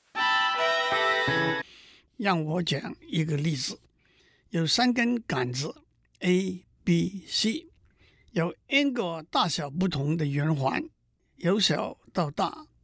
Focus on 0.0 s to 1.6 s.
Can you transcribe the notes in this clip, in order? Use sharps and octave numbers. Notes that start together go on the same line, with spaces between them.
G5 A5 B5 E6
B4 E5 G5 A#6
G4 A4 E5 E6
C#3 E3 G#6